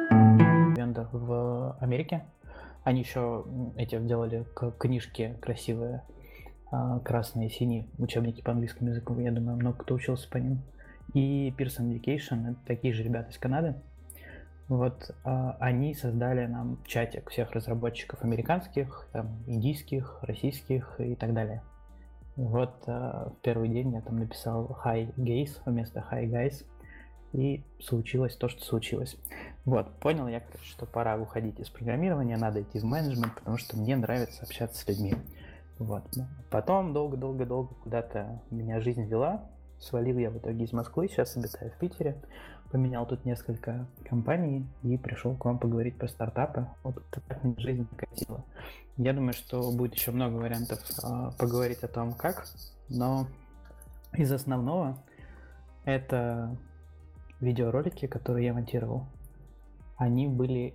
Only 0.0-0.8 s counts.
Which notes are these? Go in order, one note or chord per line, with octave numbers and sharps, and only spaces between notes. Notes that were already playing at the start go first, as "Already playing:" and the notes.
Already playing: E4
A2
E3